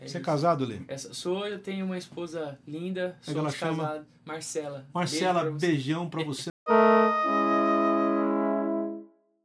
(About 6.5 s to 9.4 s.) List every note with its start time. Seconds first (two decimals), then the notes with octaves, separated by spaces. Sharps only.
6.68 A3 A#4 D#5
7.25 G#3 C#4 E4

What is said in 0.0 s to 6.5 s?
você é isso. casado, Lê? Essa, sou, eu tenho uma esposa linda, é que ela chama? casados. Marcela. Marcela, pra beijão pra você